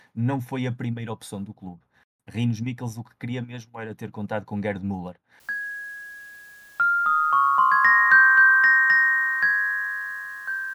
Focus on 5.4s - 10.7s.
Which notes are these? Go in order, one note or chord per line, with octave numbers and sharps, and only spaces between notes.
G#6
F6
D#6
C#6
C6
G#6
A#6
G6
G6
A#6
A#6
G#6
G6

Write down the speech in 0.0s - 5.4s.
não foi a primeira opção do clube. Rinos Mikkels o que queria mesmo era ter contado com Gerd Müller,